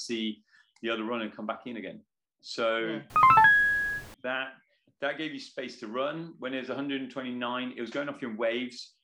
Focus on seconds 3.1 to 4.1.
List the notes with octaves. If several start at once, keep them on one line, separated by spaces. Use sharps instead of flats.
D#6
C6
E6
A5
G#6